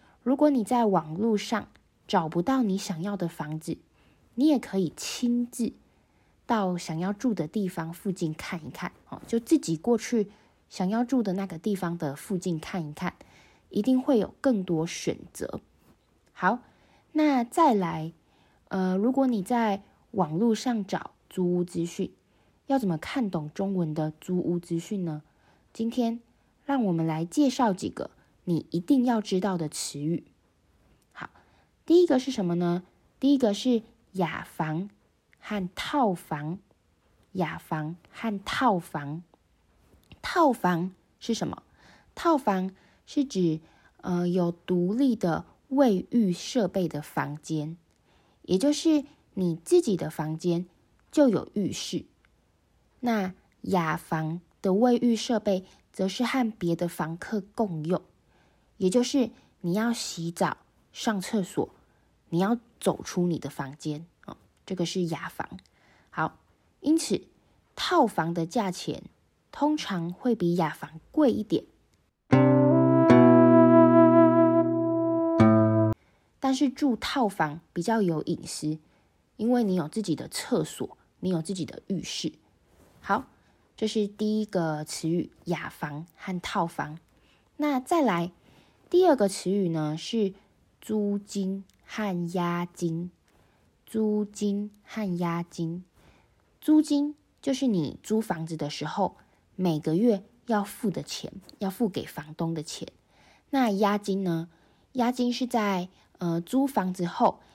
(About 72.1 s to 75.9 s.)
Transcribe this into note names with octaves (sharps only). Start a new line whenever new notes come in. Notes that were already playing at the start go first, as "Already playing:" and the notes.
C3 D4
E4
B2
E4
A2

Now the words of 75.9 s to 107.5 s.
但是住套房比较有隐私，因为你有自己的厕所，你有自己的浴室。好，这是第一个词语：雅房和套房。那再来。第二个词语呢是租金和押金，租金和押金，租金就是你租房子的时候每个月要付的钱，要付给房东的钱。那押金呢？押金是在呃租房子后